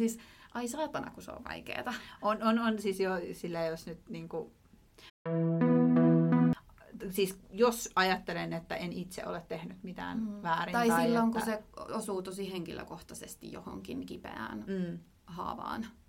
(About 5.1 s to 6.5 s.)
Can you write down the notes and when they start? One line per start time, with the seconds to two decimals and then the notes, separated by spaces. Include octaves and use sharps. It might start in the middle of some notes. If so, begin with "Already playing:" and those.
5.26 E3
5.61 B3
5.96 E3
6.32 B3